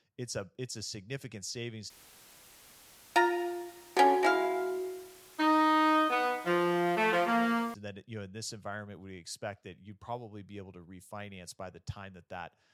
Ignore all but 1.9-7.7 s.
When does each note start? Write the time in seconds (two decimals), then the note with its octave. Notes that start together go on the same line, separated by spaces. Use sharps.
3.16 F4 A#5
3.97 D3 C#4 F#4
4.23 G#3 E4 F5
5.40 D#4
6.10 B3
6.46 F3
6.97 A3
7.12 F3
7.27 A#3